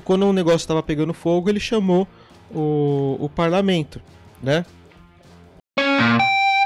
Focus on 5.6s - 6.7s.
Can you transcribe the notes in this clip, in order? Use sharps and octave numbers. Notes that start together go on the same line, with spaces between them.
C#4
A#2
G5